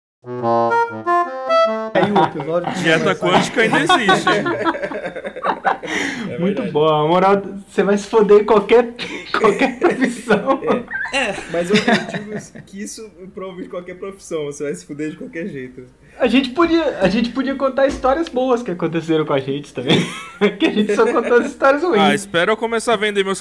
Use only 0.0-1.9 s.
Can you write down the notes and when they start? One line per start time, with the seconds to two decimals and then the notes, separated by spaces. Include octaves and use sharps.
0.25 B2
0.41 A#2
0.70 A#4
0.90 A2
1.06 F4
1.26 C4
1.49 E5
1.67 A3